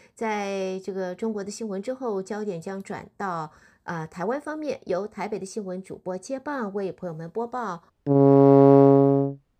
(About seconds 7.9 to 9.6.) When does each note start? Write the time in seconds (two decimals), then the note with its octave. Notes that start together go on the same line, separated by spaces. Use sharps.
8.08 C#3